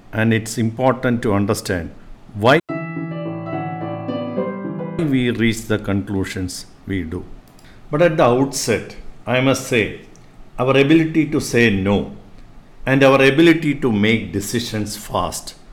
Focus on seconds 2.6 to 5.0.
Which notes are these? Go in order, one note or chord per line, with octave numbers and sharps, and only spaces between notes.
E3 E5
E3
D5
A2
E5
E3 F#5
A2 D5
B3 D5
G3 C5
E3
B4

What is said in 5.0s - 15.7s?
we reach the conclusions we do. But at the outset, I must say, our ability to say no and our ability to make decisions fast